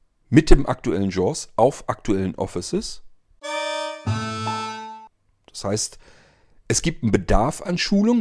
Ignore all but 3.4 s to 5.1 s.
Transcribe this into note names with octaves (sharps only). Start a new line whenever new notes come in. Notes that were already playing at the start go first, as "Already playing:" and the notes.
D#4 D5
A2 A3
A5